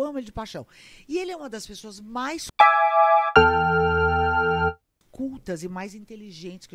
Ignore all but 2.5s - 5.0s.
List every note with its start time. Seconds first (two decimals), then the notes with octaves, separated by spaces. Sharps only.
2.59 E5 G#5 D6
3.36 E2 A4 G5 F6